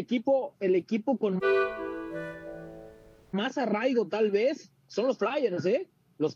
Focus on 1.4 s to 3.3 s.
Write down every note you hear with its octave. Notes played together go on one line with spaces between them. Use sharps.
A3 G4 B4
E4
E3 B4 D5
A2